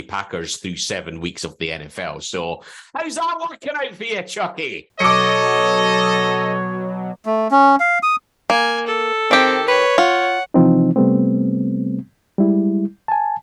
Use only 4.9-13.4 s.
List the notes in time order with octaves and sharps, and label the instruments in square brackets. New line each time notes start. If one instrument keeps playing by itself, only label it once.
[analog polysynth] B2 F#3 [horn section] A4 D#5 [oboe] C#5 [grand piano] D6 C#7
[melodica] A3
C#4
F5
D#6
[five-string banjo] A#3 [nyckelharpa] G#5
[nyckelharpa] A4
[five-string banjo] D#3 G4 [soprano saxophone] C4
[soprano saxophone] B4 [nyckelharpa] C#5
[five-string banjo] F4 [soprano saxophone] F#5
[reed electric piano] C3 E3 F3 C4 D#4
C3 G3 A3 B3 C4
G3 G#3 E4
G#5 A5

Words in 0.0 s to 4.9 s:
Packers through seven weeks of the NFL. So how's that working out for you, Chucky?